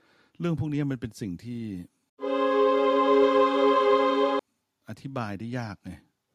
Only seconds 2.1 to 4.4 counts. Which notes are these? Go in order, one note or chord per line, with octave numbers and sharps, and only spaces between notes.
C#4 G#4 C5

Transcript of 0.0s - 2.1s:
เรื่องพวกนี้มันเป็นสิ่งที่